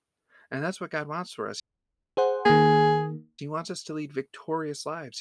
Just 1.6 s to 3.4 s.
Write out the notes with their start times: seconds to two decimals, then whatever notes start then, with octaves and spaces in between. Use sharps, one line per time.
2.17 G#4 C5 F#5
2.46 D#3 A#3 G#4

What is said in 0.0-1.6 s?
And that's what God wants for us.